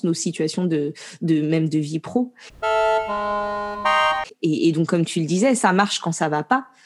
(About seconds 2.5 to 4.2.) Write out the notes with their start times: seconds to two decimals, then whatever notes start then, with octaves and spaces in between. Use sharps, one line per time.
2.63 A4 E5 F6
3.08 G#3
3.85 D#5 G5 A#5 C6 C#6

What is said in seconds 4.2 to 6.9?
Et, et, donc comme tu le disais, ça marche quand ça va pas,